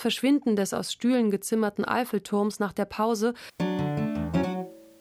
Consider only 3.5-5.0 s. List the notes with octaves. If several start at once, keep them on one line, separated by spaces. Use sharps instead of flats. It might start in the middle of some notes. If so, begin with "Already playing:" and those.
F#3 D4
D3
A3
E2
F#3 C#4 E4
D4 F#4